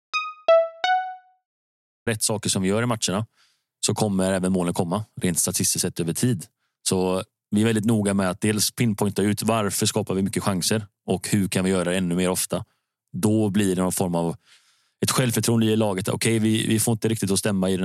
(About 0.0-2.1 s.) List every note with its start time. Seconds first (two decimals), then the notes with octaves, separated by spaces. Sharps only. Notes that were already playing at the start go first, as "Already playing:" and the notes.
0.14 D#6
0.48 E5
0.84 F#5